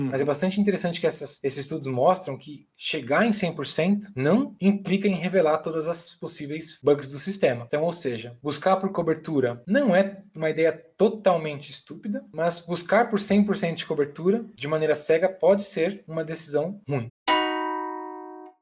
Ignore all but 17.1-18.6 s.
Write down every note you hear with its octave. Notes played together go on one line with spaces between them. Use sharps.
D#4 F#4 B5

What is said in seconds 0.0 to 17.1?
Hum. Mas é bastante interessante que essas, esses estudos mostram que chegar em 100% não implica em revelar todas as possíveis bugs do sistema. Então, ou seja, buscar por cobertura não é uma ideia totalmente estúpida, mas buscar por 100% de cobertura de maneira cega pode ser uma decisão ruim.